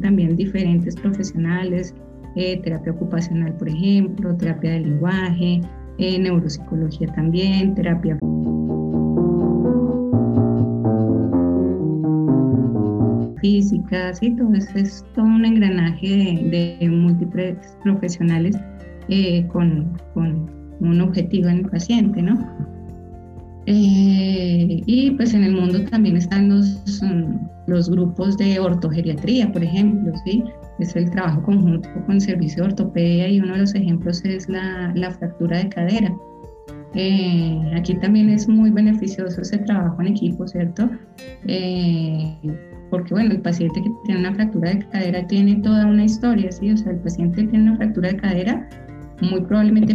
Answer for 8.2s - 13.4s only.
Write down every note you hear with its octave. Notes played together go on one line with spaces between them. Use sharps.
D#2
D#2
D#2
D#2
F3
D#2
B3
B3
A#1
A#1
A#1
A2
F2
F2
F#3
D#3
D#3
C3
A#1
G#2
A#1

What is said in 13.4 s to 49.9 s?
física, ¿sí? eso es todo un engranaje de, múltiples profesionales eh, con, con, un objetivo en el paciente, ¿no? Eh, y pues en el mundo también están los, los grupos de ortogeriatría, por ejemplo, ¿sí? Es el trabajo conjunto con el servicio de ortopedia y uno de los ejemplos es la, la fractura de cadera. Eh, aquí también es muy beneficioso ese trabajo en equipo, ¿cierto? Eh, porque, bueno, el paciente que tiene una fractura de cadera tiene toda una historia, ¿sí? O sea, el paciente tiene una fractura de cadera muy probablemente